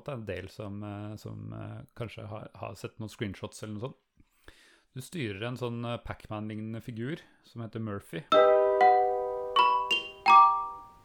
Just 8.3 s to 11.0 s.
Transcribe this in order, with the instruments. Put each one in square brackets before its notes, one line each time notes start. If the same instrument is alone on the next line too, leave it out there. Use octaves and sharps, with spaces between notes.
[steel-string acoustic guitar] D#4 G4 B4 [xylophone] E6
[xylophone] F#5
B5 C#6
F7 G7
G5 A#5 D6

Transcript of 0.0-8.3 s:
meg at det er en del som, eh, som eh, kanskje har, har sett noen screenshots eller noe sånt. Du styrer en sånn eh, Pac-Man-lignende figur som heter Murphy.